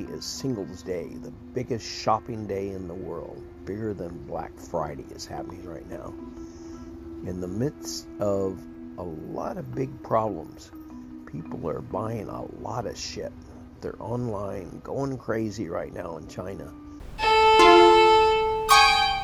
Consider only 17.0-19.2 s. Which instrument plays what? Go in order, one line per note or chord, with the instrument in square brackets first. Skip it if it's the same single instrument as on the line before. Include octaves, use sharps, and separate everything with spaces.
[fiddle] A4
[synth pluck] F4
[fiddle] G5 [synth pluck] G#5 C#6 D#6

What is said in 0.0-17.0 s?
is Singles Day, the biggest shopping day in the world, bigger than Black Friday is happening right now. In the midst of a lot of big problems, people are buying a lot of shit. They're online, going crazy right now in China,